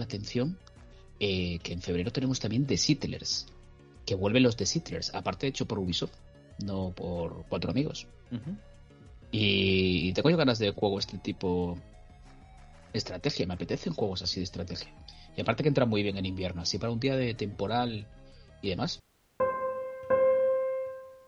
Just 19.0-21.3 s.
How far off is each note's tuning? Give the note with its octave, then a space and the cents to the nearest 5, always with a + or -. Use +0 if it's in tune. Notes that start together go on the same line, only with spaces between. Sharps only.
C5 -5
C5 +5